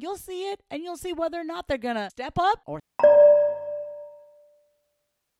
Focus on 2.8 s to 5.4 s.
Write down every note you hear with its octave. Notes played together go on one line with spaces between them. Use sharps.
D5 A#5